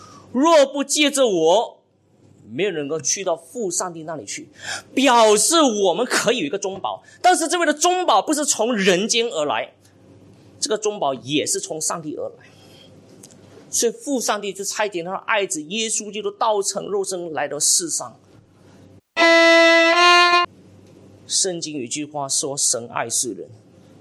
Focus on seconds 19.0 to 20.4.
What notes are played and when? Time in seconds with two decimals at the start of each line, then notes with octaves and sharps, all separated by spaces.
19.17 E4
19.94 F4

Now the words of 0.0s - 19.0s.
若不借着我，没有人能够去到父上帝那里去。”表示我们可以有一个中保，但是这位的中保不是从人间而来，这个中保也是从上帝而来。所以父上帝就差遣他的爱子耶稣基督道成肉身来到世上。